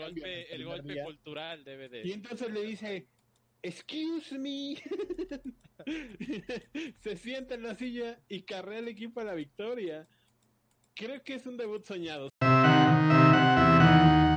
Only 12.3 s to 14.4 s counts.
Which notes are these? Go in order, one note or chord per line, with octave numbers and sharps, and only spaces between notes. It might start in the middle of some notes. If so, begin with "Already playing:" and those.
C3 E5
D#3 F#5
D#3
C3 E5
C3 F#5
E2 E5
D#3 F#5
D#2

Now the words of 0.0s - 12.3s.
golpe, el golpe día. cultural debe de. Y entonces le dice, excuse me. Se sienta en la silla y carrea al equipo a la victoria. Creo que es un debut soñado.